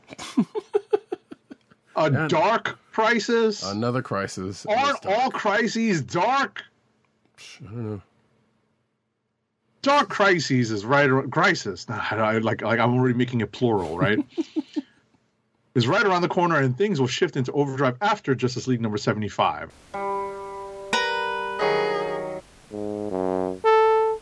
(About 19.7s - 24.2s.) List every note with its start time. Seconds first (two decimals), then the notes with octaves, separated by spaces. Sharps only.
19.94 G3
20.93 A#4 B4 A#5
21.59 D#3 F#3 G#4 D#5
22.72 G#2
23.11 F#2
23.65 A4